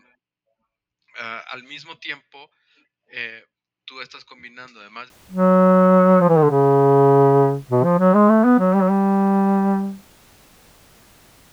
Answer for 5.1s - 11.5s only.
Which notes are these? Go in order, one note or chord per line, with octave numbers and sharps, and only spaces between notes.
F#3
F3
E3
D#3
D3
C#3
B2
F3
F#3
G#3
A3
B3
F#3
G3
F#3
G3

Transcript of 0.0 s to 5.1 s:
uh, al mismo tiempo, eh, tú estás combinando, además